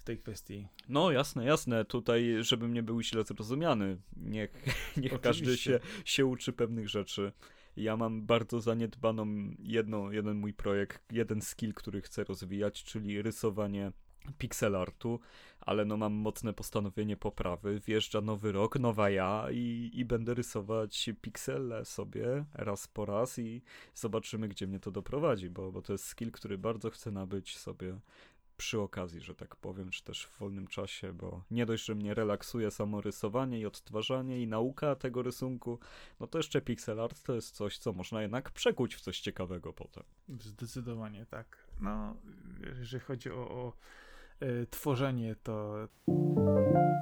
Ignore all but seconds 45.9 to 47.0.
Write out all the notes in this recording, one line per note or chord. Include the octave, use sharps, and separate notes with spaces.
D3 F3
G2 A4
D5
C5
D3 F3
F5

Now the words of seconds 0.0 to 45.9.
tej kwestii. No jasne, jasne, tutaj żebym nie był źle zrozumiany, niech, niech każdy się, się uczy pewnych rzeczy. Ja mam bardzo zaniedbaną jedną, jeden mój projekt, jeden skill, który chcę rozwijać, czyli rysowanie pixel artu, ale no mam mocne postanowienie poprawy. Wjeżdża nowy rok, nowa ja i, i będę rysować piksele sobie raz po raz i zobaczymy, gdzie mnie to doprowadzi, bo, bo to jest skill, który bardzo chcę nabyć sobie przy okazji, że tak powiem, czy też w wolnym czasie, bo nie dość, że mnie relaksuje samo rysowanie i odtwarzanie i nauka tego rysunku, no to jeszcze pixel art to jest coś, co można jednak przekuć w coś ciekawego potem. Zdecydowanie tak. No, jeżeli chodzi o, o tworzenie, to,